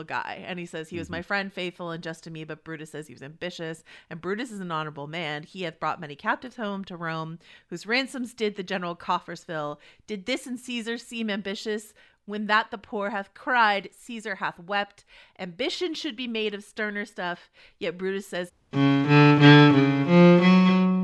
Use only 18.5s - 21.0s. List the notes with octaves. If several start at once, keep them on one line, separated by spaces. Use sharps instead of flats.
C#3
D3
D3
C#3
F3
F#3